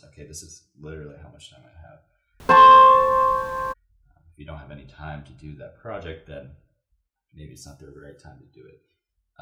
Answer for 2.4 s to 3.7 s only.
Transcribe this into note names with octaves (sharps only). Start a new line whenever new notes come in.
C5 A5 C#6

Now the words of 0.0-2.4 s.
Okay, this is literally how much time I have.